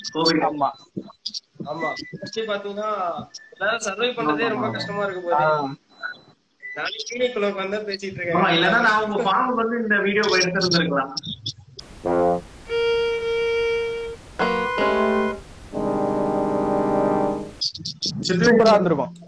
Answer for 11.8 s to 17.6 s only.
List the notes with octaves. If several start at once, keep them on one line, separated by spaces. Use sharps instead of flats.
F2
A#4
A#4
F#3 A#3 B4 C6
G#3 A3 C#4 G4
C3 D#3 G3 G#3 D4